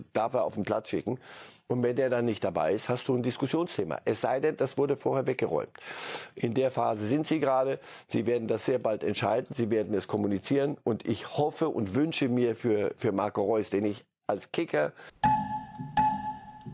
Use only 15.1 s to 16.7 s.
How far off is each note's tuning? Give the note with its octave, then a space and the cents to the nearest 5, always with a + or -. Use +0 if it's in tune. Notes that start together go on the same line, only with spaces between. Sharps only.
A5 -45
A5 -45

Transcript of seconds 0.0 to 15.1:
darf er auf den Platz schicken. Und wenn der dann nicht dabei ist, hast du ein Diskussionsthema. Es sei denn, das wurde vorher weggeräumt. In der Phase sind sie gerade. Sie werden das sehr bald entscheiden. Sie werden es kommunizieren. Und ich hoffe und wünsche mir für, für Marco Reus, den ich als Kicker